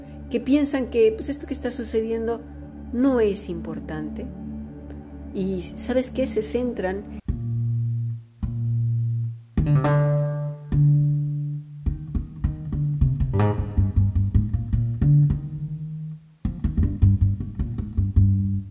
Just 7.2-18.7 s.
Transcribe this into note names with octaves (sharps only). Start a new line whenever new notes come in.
A#2
A#2
D#3
D3
C3
D3
D3
D#3
D#3
D#3
D3
C3
C3
G2
G#2
G2
G2
G2
G2
G#2
A#2
A#2
D3
D#3
F3
D#3
F2
G2
G2
G2
G#2
A#2
G#2
G2
G2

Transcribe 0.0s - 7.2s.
que piensan que pues esto que está sucediendo no es importante. Y sabes qué? Se centran